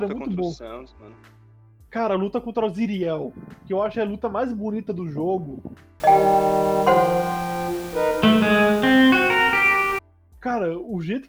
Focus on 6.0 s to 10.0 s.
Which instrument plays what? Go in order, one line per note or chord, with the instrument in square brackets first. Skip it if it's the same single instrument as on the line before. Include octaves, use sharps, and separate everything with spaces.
[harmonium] D#3 G3 [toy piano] D#5 G5
[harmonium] F3 G5 [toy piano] C5 F#5 C6
[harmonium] D#4 A#4 B4
[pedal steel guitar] A3
G#3
C4
F#4
A#4
G4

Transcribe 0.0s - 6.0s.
é muito bom. o Sans, mano. Cara, a luta contra o Ziriel, que eu acho a luta mais bonita do jogo.